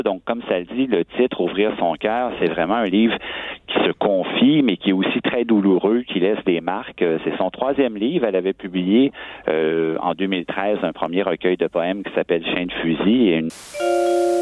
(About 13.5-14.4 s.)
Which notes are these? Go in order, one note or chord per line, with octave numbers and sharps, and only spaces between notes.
D5
F4 C#5 F5
F4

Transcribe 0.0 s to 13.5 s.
Donc, comme ça le dit, le titre Ouvrir son cœur, c'est vraiment un livre qui se confie, mais qui est aussi très douloureux, qui laisse des marques. Euh, C'est son troisième livre. Elle avait publié euh, en 2013 un premier recueil de poèmes qui s'appelle Chien de fusil et une